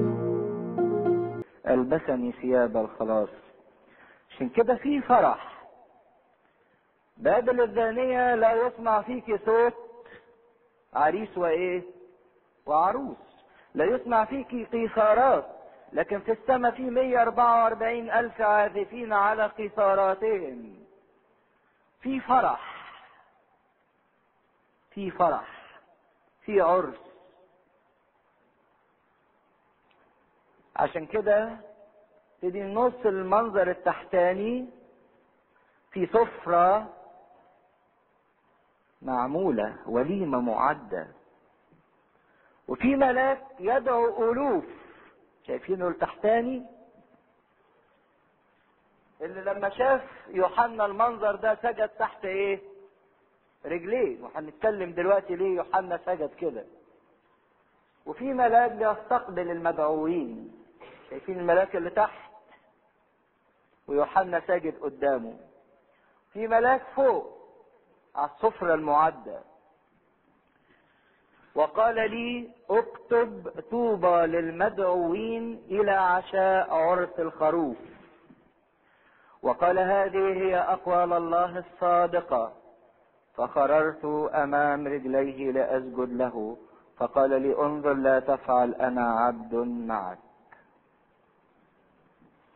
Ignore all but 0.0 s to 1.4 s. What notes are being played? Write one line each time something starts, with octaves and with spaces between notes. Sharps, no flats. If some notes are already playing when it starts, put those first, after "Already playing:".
Already playing: A#2 F3 G#3
F4
G#4
F4